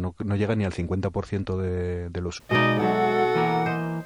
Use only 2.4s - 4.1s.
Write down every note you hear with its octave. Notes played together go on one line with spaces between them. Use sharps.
B2 G#3 A#3 D#4 D5 D#5
B2 F#3 F#4 A4 E5 F#5
E3 A#3 A#4
C5 D#5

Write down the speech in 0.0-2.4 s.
no, no llega ni al 50% de, de los